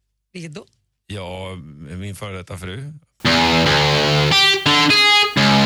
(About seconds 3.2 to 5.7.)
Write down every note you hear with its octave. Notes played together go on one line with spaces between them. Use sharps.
E2
D2
G4
D3
G#4
C#2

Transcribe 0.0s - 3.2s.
Vilket då? Ja, min före detta fru,